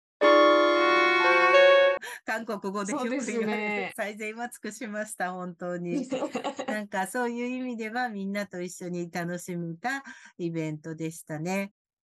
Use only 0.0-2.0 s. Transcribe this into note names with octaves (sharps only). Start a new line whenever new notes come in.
D#4 F4 G#4 D5 C#6
F#4
C5 A5
C#5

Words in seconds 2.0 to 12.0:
韓国語でよく言われる、ね、最善は尽くしました、本当に。なんかそういう意味ではみんなと一緒に楽しめたイベントでしたね。